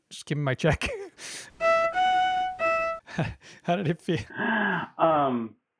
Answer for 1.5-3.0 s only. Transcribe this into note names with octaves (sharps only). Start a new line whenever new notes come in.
E5
F#5
E5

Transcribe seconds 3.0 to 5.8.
how did it feel? Um,